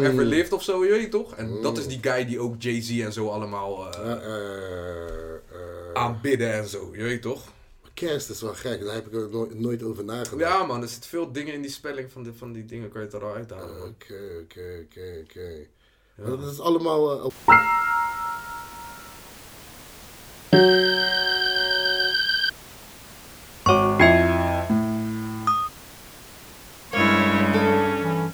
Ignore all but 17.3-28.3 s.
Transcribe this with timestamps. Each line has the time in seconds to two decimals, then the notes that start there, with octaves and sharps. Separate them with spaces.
17.48 A#5 E6 F6 C7
20.53 F#3 G6
23.66 G#1 F#4 C#5 C#6 D6
24.00 F2 E4 E5 G#6 C7 C#7
24.70 A2
25.47 D#6
26.93 G2 C#3 G#3 A#3 E4 C#5
27.53 C#4 D4 A4
27.98 E3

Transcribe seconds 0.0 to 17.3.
ever lived of zo, je weet toch? En dat is die guy die ook Jay-Z en zo allemaal eh, eh, aanbidden en zo, je weet toch? Kerst is wel gek, daar heb ik er nooit, nooit over nagedacht. Ja man, er zitten veel dingen in die spelling van, de, van die dingen, kan je het er al uithalen man. Oké, oké, oké, oké. Dat is allemaal